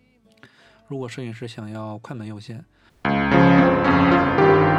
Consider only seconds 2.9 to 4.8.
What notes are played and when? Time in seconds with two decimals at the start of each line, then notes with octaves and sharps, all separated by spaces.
3.05 C#2
3.31 C#3 F3
3.58 G1 C4
3.84 F2 C#3 C#4
4.12 G1 F4
4.38 D#3 G4
4.41 G2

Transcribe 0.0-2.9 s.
如果摄影师想要快门优先，